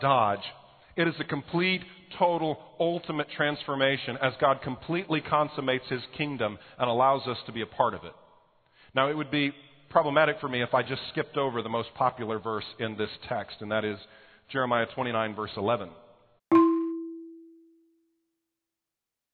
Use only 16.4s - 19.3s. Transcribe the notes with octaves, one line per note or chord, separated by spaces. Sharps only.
E4 C6